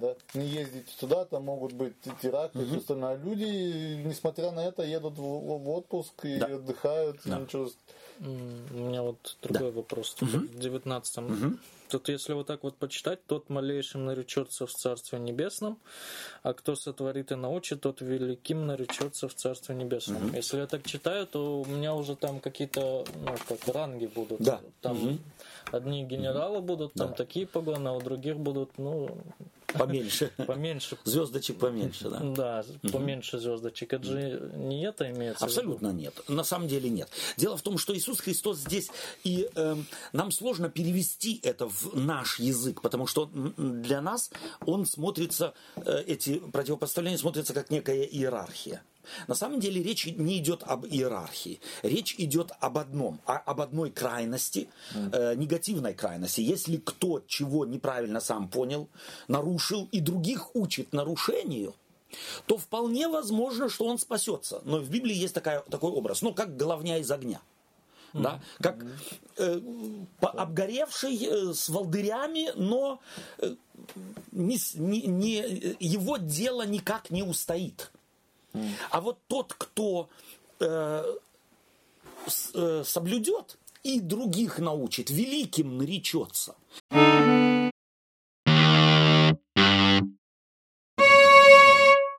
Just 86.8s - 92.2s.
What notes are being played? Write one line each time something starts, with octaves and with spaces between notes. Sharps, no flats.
D3 D#4 A4
B3
D#2
G2
C#5